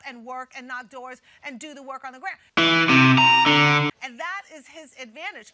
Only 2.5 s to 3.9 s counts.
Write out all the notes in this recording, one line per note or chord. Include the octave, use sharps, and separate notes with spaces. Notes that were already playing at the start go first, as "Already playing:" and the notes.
E3
C3
A#5
D3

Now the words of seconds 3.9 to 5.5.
And that is his advantage.